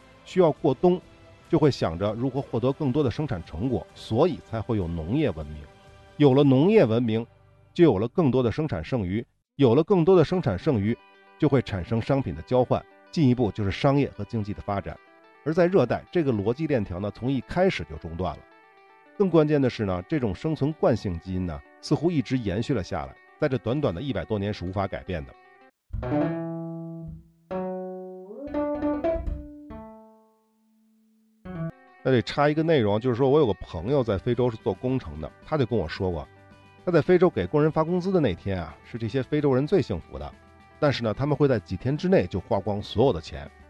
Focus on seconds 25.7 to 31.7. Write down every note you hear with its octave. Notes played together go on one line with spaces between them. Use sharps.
A2
B2
D3
E3
E3
F#3
D4
B3
D4
B3
D4
B3
E4
D4
D4
A3
F#3
E3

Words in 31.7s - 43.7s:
那得插一个内容，就是说我有个朋友在非洲是做工程的，他就跟我说过，他在非洲给工人发工资的那天啊，是这些非洲人最幸福的。但是呢，他们会在几天之内就花光所有的钱，